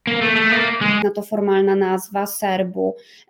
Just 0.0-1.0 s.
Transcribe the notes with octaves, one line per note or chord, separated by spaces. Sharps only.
A#3
A3
A3
A#3
G#3